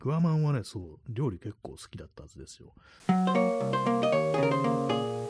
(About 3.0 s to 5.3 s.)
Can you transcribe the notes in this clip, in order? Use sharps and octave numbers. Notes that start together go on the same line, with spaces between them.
F#3
C5
A#3 C#5
C2
C5
A#3
D#5
D#2 C#5
G#4
C#3 A#4
C5
A#3
A#2 G#4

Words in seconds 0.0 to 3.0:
クワマンはね、そう、料理結構好きだったはずですよ。